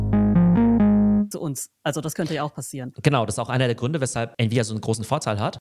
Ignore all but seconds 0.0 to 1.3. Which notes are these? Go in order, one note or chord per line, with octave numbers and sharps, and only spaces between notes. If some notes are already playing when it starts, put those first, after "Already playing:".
Already playing: G#1 G#2
G#3
F3
A#3
G#3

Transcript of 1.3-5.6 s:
zu uns. Also das könnte ja auch passieren. Genau, das ist auch einer der Gründe, weshalb Nvidia so einen großen Vorteil hat.